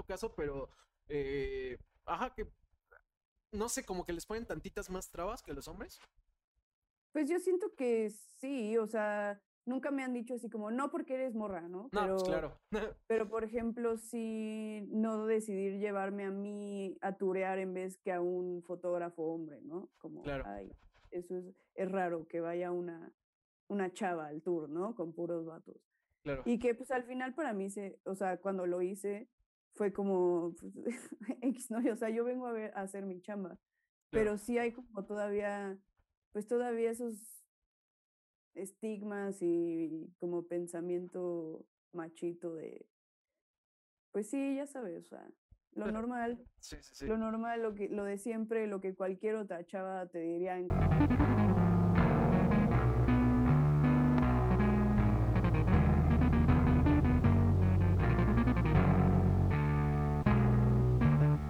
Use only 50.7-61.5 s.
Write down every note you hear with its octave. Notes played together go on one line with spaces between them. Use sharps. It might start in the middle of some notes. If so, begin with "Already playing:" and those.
Already playing: F#1 F2
D3
D#3
D4
B3
G#1 G#2 D4
B3
G#3
F#3
F3
F1 D#2 D3
F#3
G#3
B1 A#2
B3
D2 D3
B3
B1 B2
F#3
G#3
A#1 G#2
F#3
F3
D#3
F#3
F1 D#2 D3 G#3
A#3
B3
A#3
F1 D#2 D3 B3
B3
D4
B3
F#1 F#2 D3 A#3
F#3
F3
B1 A#2 D#3
D#3
F3
G#3
A#3
B3
F3
D#3
F#1 F#2 D3 F3
D2 D3
B1 B2 G#3
D2 D3 A#3
D3